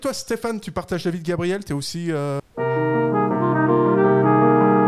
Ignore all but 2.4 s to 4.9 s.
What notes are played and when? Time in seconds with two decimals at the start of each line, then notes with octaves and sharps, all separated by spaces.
2.57 C3 A#4
2.76 D#3
2.94 A#3
3.12 G3 G#4
3.31 C3
3.40 F4
3.49 D#3 D#4
3.67 A#3 F4
3.86 G3
3.96 G4
4.05 C3
4.23 D#3 G#4
4.42 A#3
4.61 G3